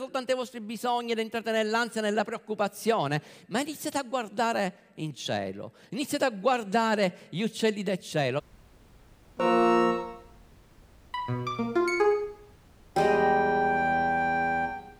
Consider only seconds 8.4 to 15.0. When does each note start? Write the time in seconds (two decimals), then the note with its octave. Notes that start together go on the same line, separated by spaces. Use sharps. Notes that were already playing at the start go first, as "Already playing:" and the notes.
9.40 F3 A#3 C5 A#5 C#6 E6
11.14 B5
11.28 B2
11.47 D6
11.59 A#3
11.75 F4
11.88 C#7
12.00 G#4
12.96 E2 G3 G#3 D#5 G5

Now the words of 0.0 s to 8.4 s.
soltanto ai vostri bisogni ed entrate nell'ansia, nella preoccupazione, ma iniziate a guardare in cielo, iniziate a guardare gli uccelli del cielo